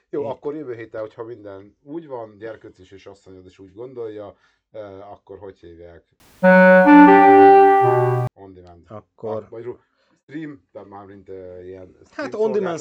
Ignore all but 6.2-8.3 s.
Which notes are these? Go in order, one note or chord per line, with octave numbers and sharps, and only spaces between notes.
F#3
D4
G4
B2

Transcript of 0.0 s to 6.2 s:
Jó, Így. akkor jövő héten, hogyha minden úgy van, gyerkőc is és asszonyod is úgy gondolja, akkor hogy hívják?